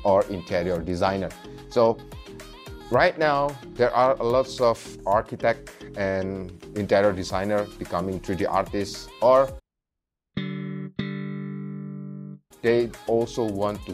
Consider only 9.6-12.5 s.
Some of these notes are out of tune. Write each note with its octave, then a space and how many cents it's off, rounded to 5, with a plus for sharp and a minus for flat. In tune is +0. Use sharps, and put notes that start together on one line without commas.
D3 +0 G3 -45
D3 +0 G3 +0